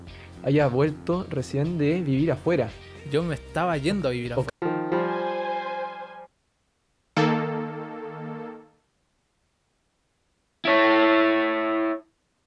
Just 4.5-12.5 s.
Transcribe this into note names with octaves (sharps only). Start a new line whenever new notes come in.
D#3 F3
F3 G3 C5 G#5
D#3 A#3 A4
E4 C#5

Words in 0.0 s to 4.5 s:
había vuelto recién de vivir afuera. Yo me estaba yendo a vivir afuera.